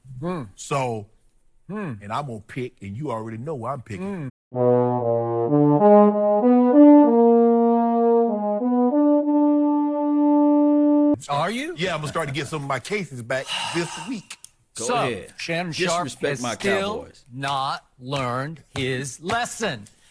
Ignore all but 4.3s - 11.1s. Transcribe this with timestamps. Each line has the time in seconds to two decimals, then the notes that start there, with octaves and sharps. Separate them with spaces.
4.54 B2
5.01 A#2
5.49 D3
5.79 G#3
6.11 G#3
6.42 B3
6.73 D4
7.04 A#3
8.29 G#3
8.61 B3
8.92 D4
9.23 D4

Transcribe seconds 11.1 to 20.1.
Hmm. Are you? Yeah, I'm gonna start to get some of my cases back this week. Go so, ahead. Shannon Sharpe Disrespect has my still Cowboys. not learned his lesson.